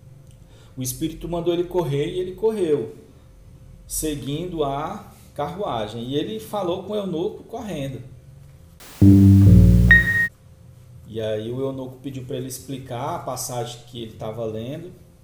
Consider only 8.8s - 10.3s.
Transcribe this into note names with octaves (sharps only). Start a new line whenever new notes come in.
G2
A#1
A#6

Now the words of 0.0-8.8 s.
o espírito mandou ele correr e ele correu, seguindo a carruagem. E ele falou com o eunuco correndo.